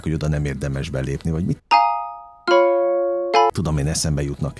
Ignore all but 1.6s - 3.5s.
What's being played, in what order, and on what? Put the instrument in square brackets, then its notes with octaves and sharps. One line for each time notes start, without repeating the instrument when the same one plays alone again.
[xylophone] F5 G#5 A#5 [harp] D#6
[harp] F4 C#5 [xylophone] B5 F6
[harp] A4 [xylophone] F5 G#5 B5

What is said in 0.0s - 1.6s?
hogy oda nem érdemes belépni, vagy mit